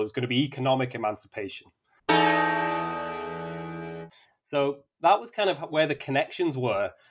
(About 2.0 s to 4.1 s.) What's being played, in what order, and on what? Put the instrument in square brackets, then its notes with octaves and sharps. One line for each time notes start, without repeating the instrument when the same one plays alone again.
[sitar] E2 D#4 A4